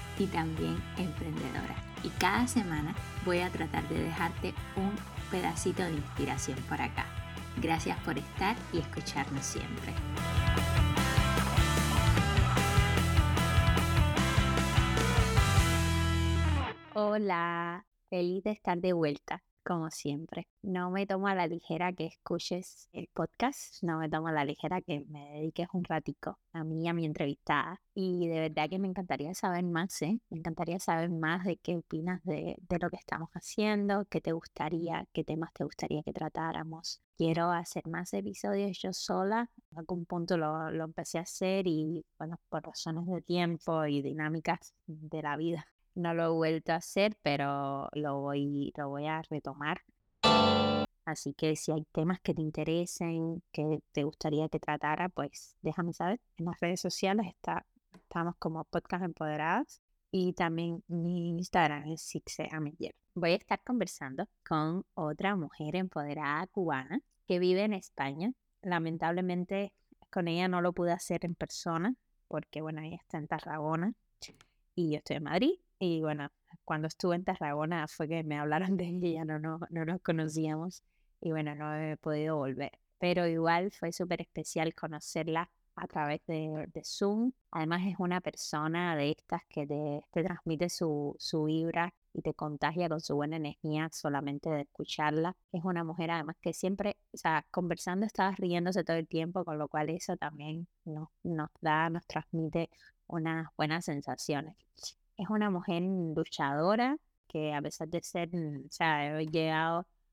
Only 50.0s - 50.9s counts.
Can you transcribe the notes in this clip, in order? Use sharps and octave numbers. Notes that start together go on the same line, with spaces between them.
D2 G2 D4 E5 A5